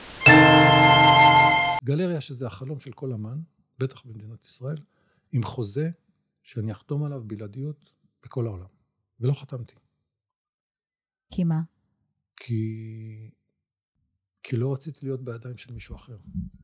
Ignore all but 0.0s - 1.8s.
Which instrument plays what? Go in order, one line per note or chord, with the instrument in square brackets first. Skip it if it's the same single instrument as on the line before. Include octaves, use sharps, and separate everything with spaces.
[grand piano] F1 D#3 A6 [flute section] F5 A5 [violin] C6 [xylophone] E7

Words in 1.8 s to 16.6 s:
גלריה שזה החלום של כל אמן, בטח במדינת ישראל, עם חוזה שאני אחתום עליו בלעדיות בכל העולם. ולא חתמתי. כי מה? כי... כי לא רציתי להיות בידיים של מישהו אחר.